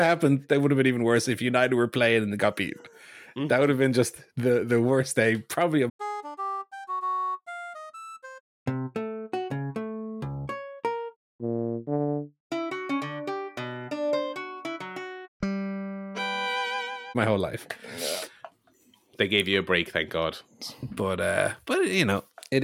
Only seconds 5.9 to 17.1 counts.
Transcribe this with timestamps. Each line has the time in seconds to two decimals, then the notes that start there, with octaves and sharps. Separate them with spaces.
6.00 G#4
6.24 D4
6.38 G4
6.72 G5
6.88 F#4
7.02 F#4
7.47 F5
7.75 D#5
7.94 E6
8.23 C5
8.67 C3
8.96 A3
9.33 F#4
9.51 C#3
9.76 A3
10.22 C#2
10.49 C#5
10.85 A#4
11.41 A#2
11.87 D3
12.52 E4
12.71 F#4
12.89 C#4
13.02 D3
13.27 G4
13.57 B2
13.91 D4
14.13 C5
14.36 F#4
14.65 E4
14.80 F#3
14.96 F#4
15.43 G3
16.16 B4 G5